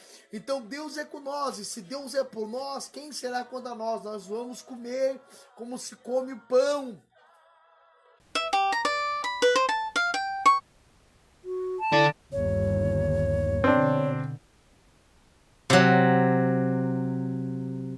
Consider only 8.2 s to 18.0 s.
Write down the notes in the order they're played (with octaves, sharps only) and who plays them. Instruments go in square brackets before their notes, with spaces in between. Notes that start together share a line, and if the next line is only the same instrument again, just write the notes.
[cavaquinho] E5
G4
A#5
D5
B5
B4
C5
A5
F5
G5
C#6
[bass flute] F#4
[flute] A5
[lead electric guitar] D3 A4 [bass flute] E4 [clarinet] D5
[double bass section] G1 D#2 [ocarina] C#5
[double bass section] B2 D3 [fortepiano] C4 D4
[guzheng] C3 F#3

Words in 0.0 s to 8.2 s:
Então Deus é com nós, e se Deus é por nós, quem será contra nós? Nós vamos comer como se come o pão.